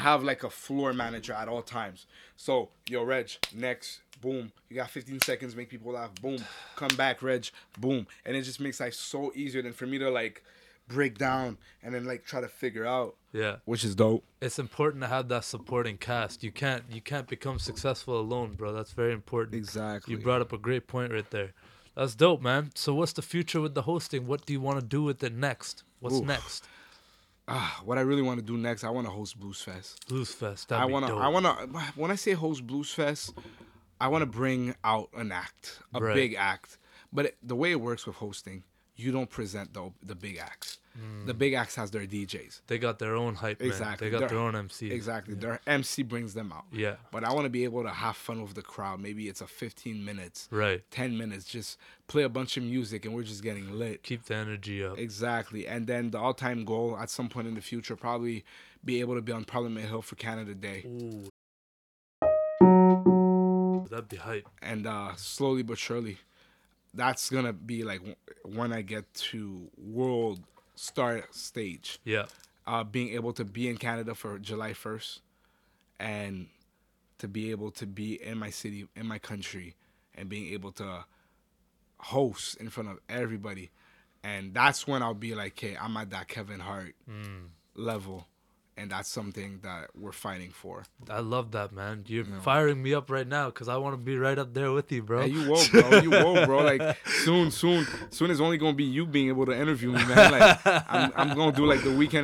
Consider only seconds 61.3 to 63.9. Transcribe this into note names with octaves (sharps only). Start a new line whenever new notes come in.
D#5
F#3
F#3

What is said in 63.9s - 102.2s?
that'd be hype. and uh, slowly but surely, that's gonna be like when I get to world star stage, Yeah. uh, being able to be in Canada for July first, and to be able to be in my city, in my country, and being able to host in front of everybody, and that's when I'll be like, "Okay, I'm at that Kevin Hart level." And that's something that we're fighting for. I love that, man. You're firing me up right now because I want to be right up there with you, bro. Yeah, you will, bro. You will, bro. Like soon, soon, soon is only gonna be you being able to interview me, man. Like I'm, I'm gonna do like the Weeknd